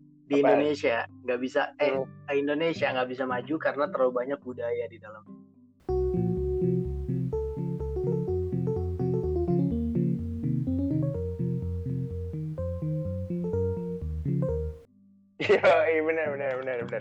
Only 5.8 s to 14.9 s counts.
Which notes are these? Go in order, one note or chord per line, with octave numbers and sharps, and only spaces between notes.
C2 F#4
A#2 F3
C#2
C3 F3
C#2
C3 F3
C#2 A4
C#3 F3
C#2 A4
F#4
C#3 F3 A#4
A4
F2 F#4
C3 F3
A4
F2 F#4
C3 F3 F#4
A4
D#2 F#4
F4
C#3 F3 F4
C#4
D#2 A#3
C#3 F3
F2
C3 D#3
F2 C4
C#4
C3 D#3 D#4
C#5
F2 A#4
C3 F3
F2
C3 F3
F2
D#3
F2 C5
D#3
F#2
F3
A4
F#2 A#4
F3
D#2
C#3 F3
C5
D#2 A#4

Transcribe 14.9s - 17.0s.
Iya iya benar benar benar benar.